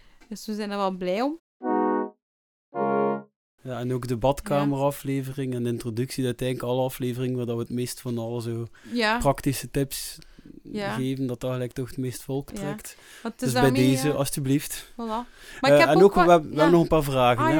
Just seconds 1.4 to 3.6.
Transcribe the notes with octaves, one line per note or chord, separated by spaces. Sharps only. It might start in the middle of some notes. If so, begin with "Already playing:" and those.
G#3 B3 D#4 F#4
C#3 G#3 C#4 F4 A#4